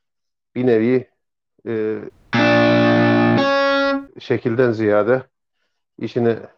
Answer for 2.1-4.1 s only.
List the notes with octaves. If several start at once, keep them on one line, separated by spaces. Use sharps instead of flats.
A#2 D4
C#4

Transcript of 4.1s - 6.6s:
şekilden ziyade işine